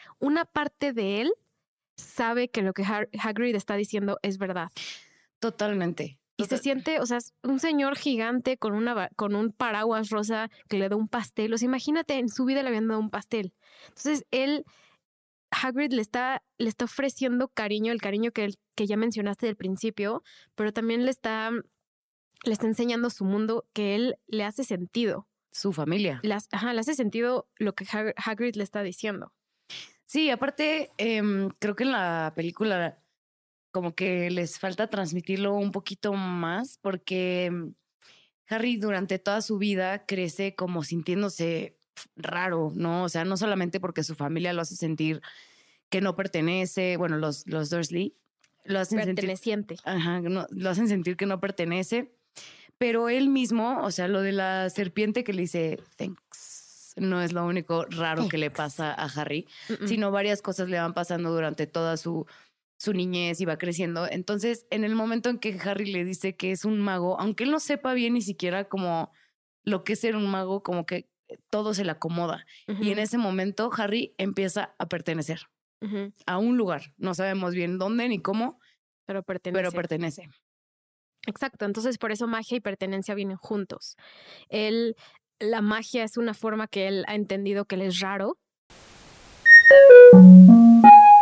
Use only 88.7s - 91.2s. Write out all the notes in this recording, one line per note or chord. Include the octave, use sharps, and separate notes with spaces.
A#6
C#5
B4
F#3
A#3
G#5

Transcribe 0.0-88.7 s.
una parte de él sabe que lo que Hagrid está diciendo es verdad. Totalmente. Y se siente, o sea, un señor gigante con, una, con un paraguas rosa que le da un pastel. O sea, imagínate, en su vida le habían dado un pastel. Entonces, él Hagrid le está, le está ofreciendo cariño, el cariño que, que ya mencionaste del principio, pero también le está, le está enseñando su mundo que él le hace sentido. Su familia. ajá, le hace sentido lo que Hagrid le está diciendo. Sí, aparte, em, creo que en la película como que les falta transmitirlo un poquito más porque em, Harry durante toda su vida crece como sintiéndose raro, ¿no? O sea, no solamente porque su familia lo hace sentir que no pertenece, bueno, los, los Dursley lo hacen sentir... Ajá, lo hacen sentir que no pertenece, pero él mismo, o sea, lo de la serpiente que le dice, thanks, no es lo único raro que le pasa a Harry, sino varias cosas le van pasando durante toda su su niñez y va creciendo. Entonces, en el momento en que Harry le dice que es un mago, aunque él no sepa bien ni siquiera como lo que es ser un mago, como que todo se le acomoda. Y en ese momento Harry empieza a pertenecer a un lugar. No sabemos bien dónde ni cómo, pero pertenece. Pero pertenece. Exacto, entonces por eso magia y pertenencia vienen juntos. Él, la magia es una forma que él ha entendido que él es raro,